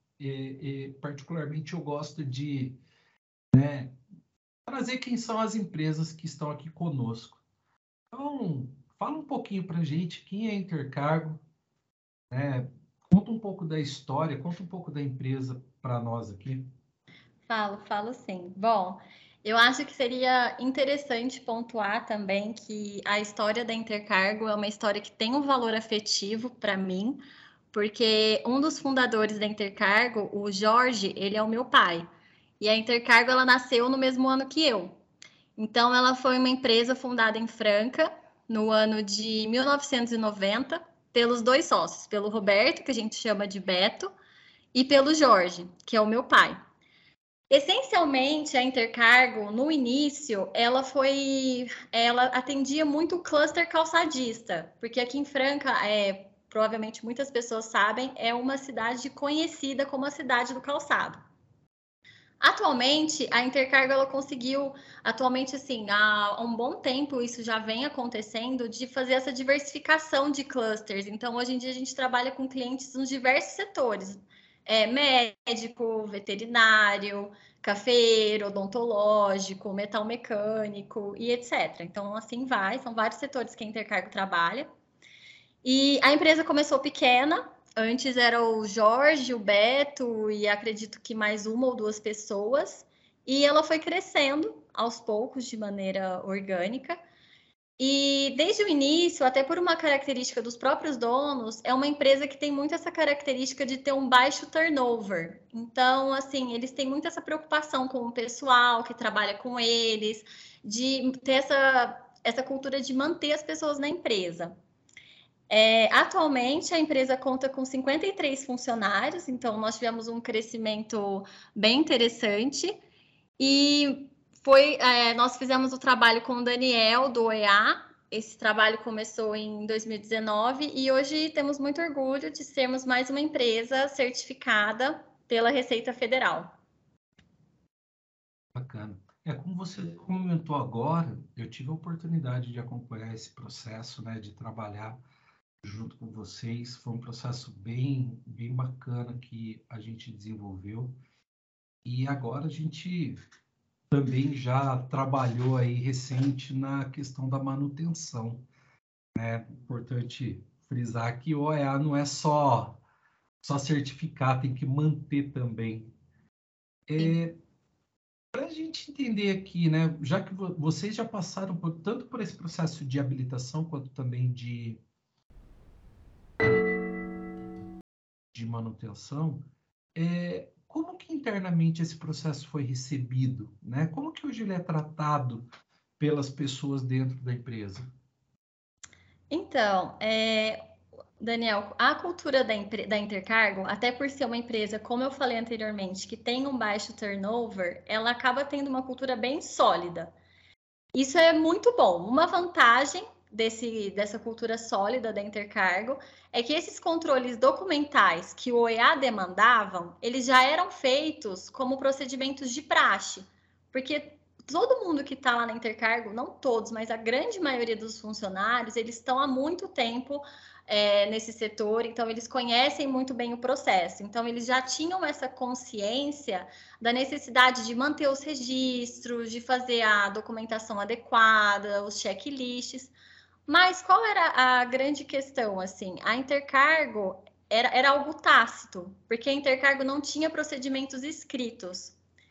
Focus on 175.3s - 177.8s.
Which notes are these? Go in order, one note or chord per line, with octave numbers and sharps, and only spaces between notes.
F#3 A#3 E4 A4 B6